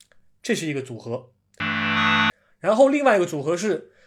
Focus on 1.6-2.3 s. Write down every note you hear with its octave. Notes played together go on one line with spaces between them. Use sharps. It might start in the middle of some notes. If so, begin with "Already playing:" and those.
Already playing: G2 E3 A3 D4
C#6 D#6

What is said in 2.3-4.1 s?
然后另外一个组合是